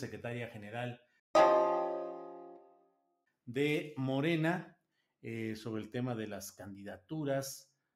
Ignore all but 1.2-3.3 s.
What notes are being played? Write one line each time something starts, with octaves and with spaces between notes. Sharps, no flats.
F3 C#4 G4 D#5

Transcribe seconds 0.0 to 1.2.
secretaria general